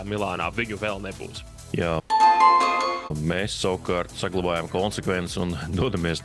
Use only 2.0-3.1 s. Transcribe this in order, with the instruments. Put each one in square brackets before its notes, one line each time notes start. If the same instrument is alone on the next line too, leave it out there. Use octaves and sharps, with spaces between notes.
[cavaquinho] A5
F4 C5 D#5 A5
C6
F4 C5 D#5 C#6
C#6